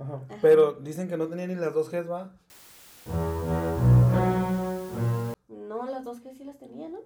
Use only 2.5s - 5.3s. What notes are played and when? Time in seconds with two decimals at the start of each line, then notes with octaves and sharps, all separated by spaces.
3.08 E2
3.46 E2
3.78 B1
4.11 F#3
4.92 A#2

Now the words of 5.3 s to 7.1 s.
No, las dos que sí las tenía, ¿no?